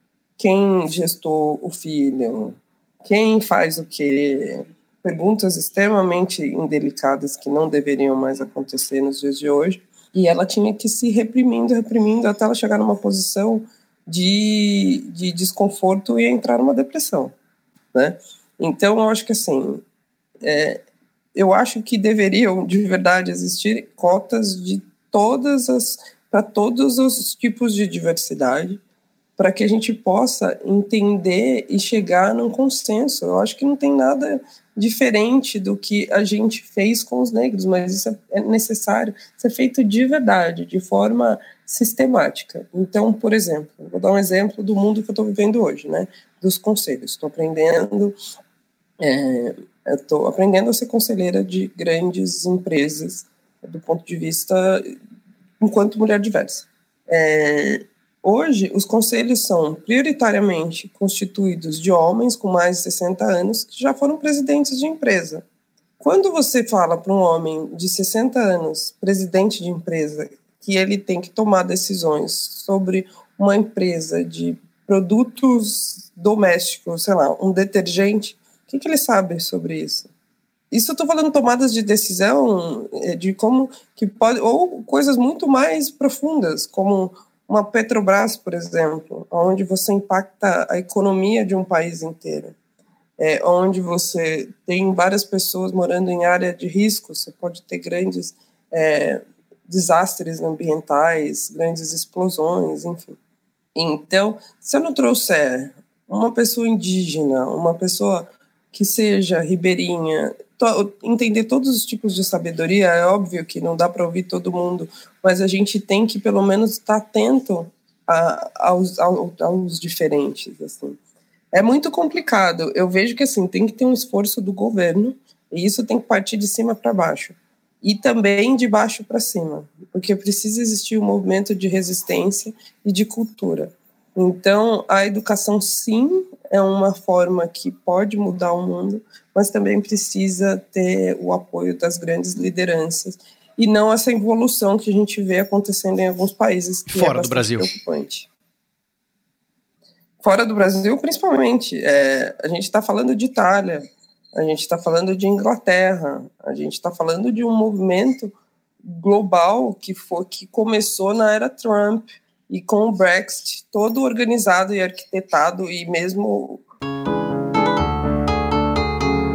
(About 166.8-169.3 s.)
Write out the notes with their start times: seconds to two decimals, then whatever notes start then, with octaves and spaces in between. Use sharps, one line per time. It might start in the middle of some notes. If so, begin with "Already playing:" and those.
166.82 C#3 C#5
167.05 E3 G#3 D4 G#4 B4
167.30 C#3
167.54 E3 G#3 D4 G#4 A4
167.66 B4
167.77 D2 A4
168.03 D3 A3 D4
168.28 D2 G#4
168.51 D3 A3 D4 A4
168.76 D2 G#4
169.01 C#3 F#3 A3 C#4 G#4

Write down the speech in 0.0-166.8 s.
quem gestou o filho, quem faz o quê, perguntas extremamente indelicadas que não deveriam mais acontecer nos dias de hoje. E ela tinha que se reprimindo, reprimindo, até ela chegar numa posição de, de desconforto e entrar numa depressão, né? Então, eu acho que assim, é, eu acho que deveriam de verdade existir cotas de todas as para todos os tipos de diversidade, para que a gente possa entender e chegar num consenso. Eu acho que não tem nada diferente do que a gente fez com os negros, mas isso é necessário ser feito de verdade, de forma sistemática. Então, por exemplo, vou dar um exemplo do mundo que eu estou vivendo hoje, né? Dos conselhos. Estou aprendendo, é, estou aprendendo a ser conselheira de grandes empresas do ponto de vista enquanto mulher diversa. É, hoje, os conselhos são prioritariamente constituídos de homens com mais de 60 anos que já foram presidentes de empresa. Quando você fala para um homem de 60 anos, presidente de empresa, que ele tem que tomar decisões sobre uma empresa de produtos domésticos, sei lá, um detergente, o que, que ele sabe sobre isso? Isso eu estou falando tomadas de decisão é, de como que pode ou coisas muito mais profundas, como uma Petrobras, por exemplo, onde você impacta a economia de um país inteiro, é, onde você tem várias pessoas morando em área de risco, você pode ter grandes é, desastres ambientais, grandes explosões, enfim. Então, se eu não trouxer uma pessoa indígena, uma pessoa que seja ribeirinha, to, entender todos os tipos de sabedoria, é óbvio que não dá para ouvir todo mundo, mas a gente tem que pelo menos estar tá atento a, aos, aos, aos diferentes, assim. É muito complicado. Eu vejo que assim tem que ter um esforço do governo e isso tem que partir de cima para baixo e também de baixo para cima, porque precisa existir um movimento de resistência e de cultura. Então, a educação, sim, é uma forma que pode mudar o mundo, mas também precisa ter o apoio das grandes lideranças e não essa evolução que a gente vê acontecendo em alguns países que é fora é do Brasil. preocupante. Fora do Brasil, principalmente, é, a gente está falando de Itália, a gente está falando de Inglaterra, a gente está falando de um movimento global que foi que começou na era Trump e com o Brexit todo organizado e arquitetado e mesmo